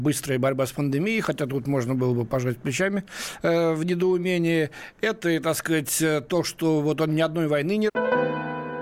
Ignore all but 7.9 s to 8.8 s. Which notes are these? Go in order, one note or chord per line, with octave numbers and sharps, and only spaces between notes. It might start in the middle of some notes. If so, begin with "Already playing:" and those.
A3 B4
C5
D#2 B3 B4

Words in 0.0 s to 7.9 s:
быстрая борьба с пандемией, хотя тут можно было бы пожать плечами э, в недоумении. Это, так сказать, то, что вот он ни одной войны не